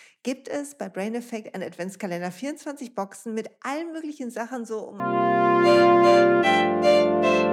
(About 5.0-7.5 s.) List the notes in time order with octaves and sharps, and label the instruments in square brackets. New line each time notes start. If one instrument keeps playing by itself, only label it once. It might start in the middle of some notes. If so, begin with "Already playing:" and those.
Already playing: [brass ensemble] C3 G3 A#3 F4
[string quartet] D5 F5
D5 F5
[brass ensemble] G2 F3 A3 D4 F4 [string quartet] E5 G5
[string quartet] D5 F5
C5 E5